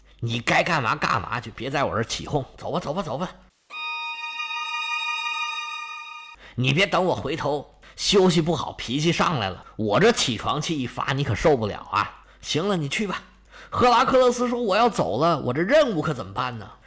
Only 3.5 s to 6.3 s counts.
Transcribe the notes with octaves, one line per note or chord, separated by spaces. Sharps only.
A#5 D#6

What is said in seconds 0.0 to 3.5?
你该干嘛干嘛去，别在我这起哄。走吧，走吧，走吧，